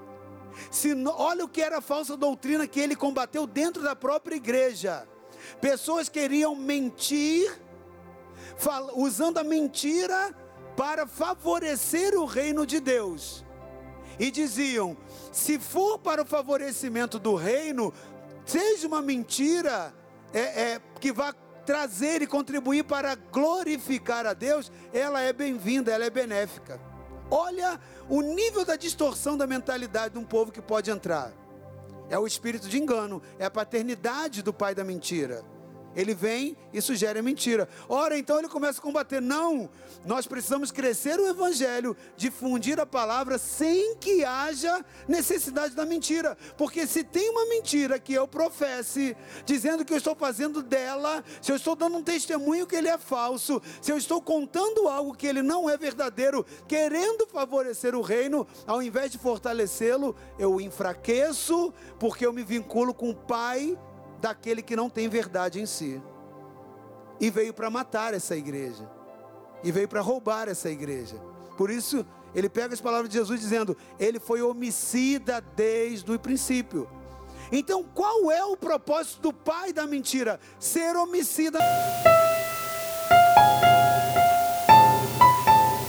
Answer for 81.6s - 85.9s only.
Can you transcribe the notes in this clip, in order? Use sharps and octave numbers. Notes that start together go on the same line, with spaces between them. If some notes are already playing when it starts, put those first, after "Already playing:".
Already playing: F5
E5
F5
G#5
F5
F5
A5
B5
A5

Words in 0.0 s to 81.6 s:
Se, olha o que era a falsa doutrina que ele combateu dentro da própria igreja. Pessoas queriam mentir, usando a mentira para favorecer o reino de Deus. E diziam: se for para o favorecimento do reino, seja uma mentira é, é, que vá trazer e contribuir para glorificar a Deus, ela é bem-vinda, ela é benéfica. Olha o nível da distorção da mentalidade de um povo que pode entrar. É o espírito de engano, é a paternidade do pai da mentira. Ele vem e sugere a mentira. Ora, então ele começa a combater. Não, nós precisamos crescer o evangelho, difundir a palavra sem que haja necessidade da mentira. Porque se tem uma mentira que eu professe, dizendo que eu estou fazendo dela, se eu estou dando um testemunho que ele é falso, se eu estou contando algo que ele não é verdadeiro, querendo favorecer o reino, ao invés de fortalecê-lo, eu enfraqueço, porque eu me vinculo com o pai daquele que não tem verdade em si. E veio para matar essa igreja. E veio para roubar essa igreja. Por isso, ele pega as palavras de Jesus dizendo: Ele foi homicida desde o princípio. Então, qual é o propósito do pai da mentira? Ser homicida